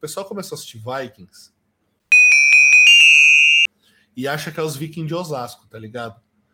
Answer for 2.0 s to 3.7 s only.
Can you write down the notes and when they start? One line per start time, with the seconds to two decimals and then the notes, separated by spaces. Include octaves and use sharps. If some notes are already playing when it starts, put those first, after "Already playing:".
2.12 D#7
2.32 D7
2.53 D#7
2.73 D#7
2.87 F7
3.00 E7